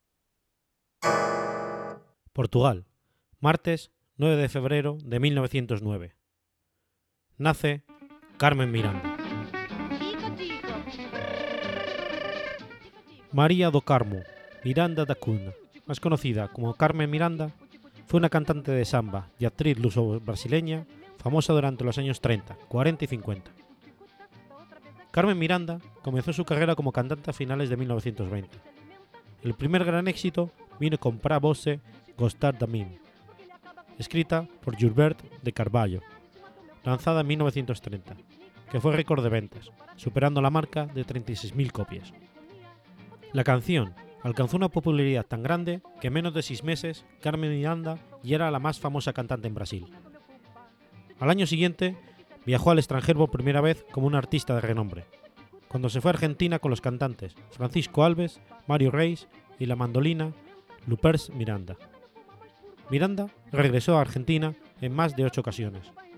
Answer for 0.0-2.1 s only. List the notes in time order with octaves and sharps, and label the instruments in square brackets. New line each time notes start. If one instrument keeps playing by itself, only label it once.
[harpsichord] C#2 A#2 E3 C#6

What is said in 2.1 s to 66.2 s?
Portugal, martes 9 de febrero de 1909. Nace Carmen Miranda. María do Carmo Miranda da Cunha, más conocida como Carmen Miranda, fue una cantante de samba y actriz luso-brasileña famosa durante los años 30, 40 y 50. Carmen Miranda comenzó su carrera como cantante a finales de 1920. El primer gran éxito vino con Pra voce Gostar da Mim, escrita por Gilbert de Carvalho, lanzada en 1930, que fue récord de ventas, superando la marca de 36.000 copias. La canción alcanzó una popularidad tan grande que en menos de seis meses Carmen Miranda ya era la más famosa cantante en Brasil. Al año siguiente viajó al extranjero por primera vez como una artista de renombre, cuando se fue a Argentina con los cantantes Francisco Alves, Mario Reis y la mandolina Lupers Miranda. Miranda regresó a Argentina en más de ocho ocasiones,